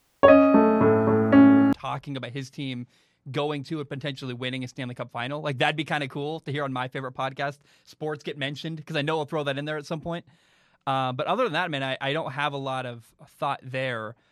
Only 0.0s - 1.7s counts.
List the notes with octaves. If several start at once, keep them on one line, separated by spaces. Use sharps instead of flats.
C#5
C#4 D#5
A3
A2
A2
C#4